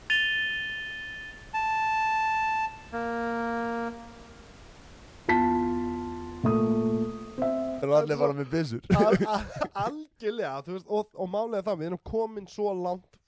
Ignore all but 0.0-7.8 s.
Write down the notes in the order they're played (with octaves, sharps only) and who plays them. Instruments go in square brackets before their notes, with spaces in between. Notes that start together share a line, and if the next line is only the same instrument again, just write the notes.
[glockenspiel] A6 D#7 F7 G7
[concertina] A5
A#3
[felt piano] E2 F4 A5 B6
A#2 A3 D#6
C4 E5